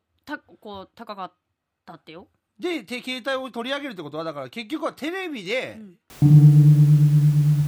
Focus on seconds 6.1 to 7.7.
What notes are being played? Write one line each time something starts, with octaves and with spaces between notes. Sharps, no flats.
D3 D#3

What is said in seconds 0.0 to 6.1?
たこう高かったってよで携帯を取り上げるってことはだから結局はテレビで、うん。